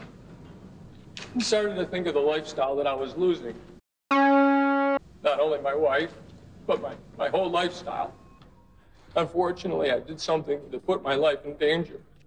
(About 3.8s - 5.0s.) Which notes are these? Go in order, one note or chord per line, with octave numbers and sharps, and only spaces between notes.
C#4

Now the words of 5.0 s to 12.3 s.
Not only my wife, but my, my whole lifestyle. Unfortunately, I did something to put my life in danger.